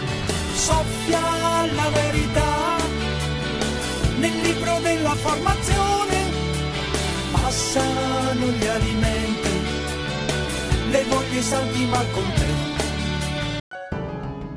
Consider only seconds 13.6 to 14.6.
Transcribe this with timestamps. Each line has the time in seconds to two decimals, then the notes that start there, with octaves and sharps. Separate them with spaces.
13.71 C#5 F#5 F#6
13.92 C2 B2 D#3 F3 G4 A4 D5
14.08 G#4
14.23 C#3
14.41 D#3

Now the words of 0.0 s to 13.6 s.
soffia la verità. Nel libro della formazione, passano gli alimenti, le voglie santi malcontenti,